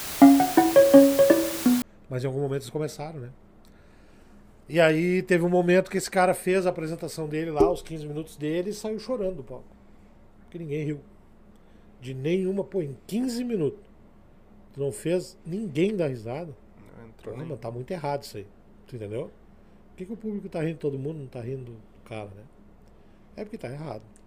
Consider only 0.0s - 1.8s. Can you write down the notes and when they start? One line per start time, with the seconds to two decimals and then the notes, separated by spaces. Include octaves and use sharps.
0.22 C#4 F5
0.40 F#5
0.57 E4 F#5
0.76 C#5
0.94 C#4 C#5
1.19 C#5
1.30 E4 D5
1.66 B3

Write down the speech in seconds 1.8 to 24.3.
mas em algum momento eles começaram, né? E aí teve um momento que esse cara fez a apresentação dele lá, os 15 minutos dele, e saiu chorando do palco. Porque ninguém riu. De nenhuma, pô, em 15 minutos. Tu não fez ninguém dar risada. Não entrou Pô, tá muito errado isso aí. Tu entendeu? Por que, que o público tá rindo de todo mundo, não tá rindo do cara, né? É porque tá errado.